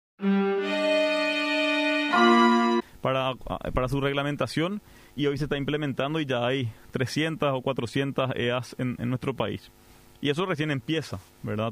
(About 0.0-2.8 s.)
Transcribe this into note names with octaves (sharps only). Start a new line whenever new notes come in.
G3
D4 D#5
A#3 F4 B5 D6